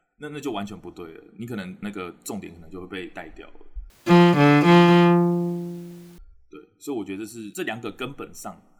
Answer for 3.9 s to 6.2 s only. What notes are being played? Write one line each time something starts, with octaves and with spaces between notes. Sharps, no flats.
F3
D3
F3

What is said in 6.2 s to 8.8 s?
对，所以我觉得是这两个根本上。